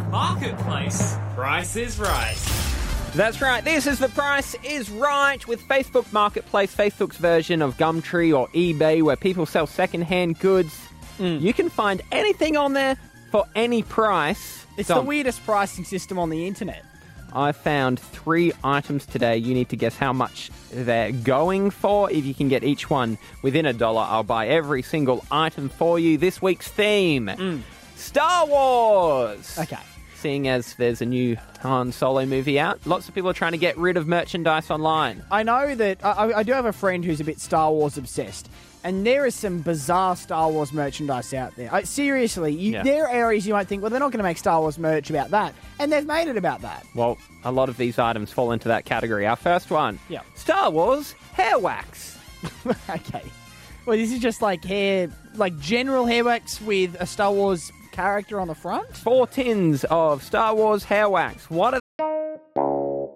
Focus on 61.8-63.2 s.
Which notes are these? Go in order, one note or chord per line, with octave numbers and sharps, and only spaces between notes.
D#4
C#2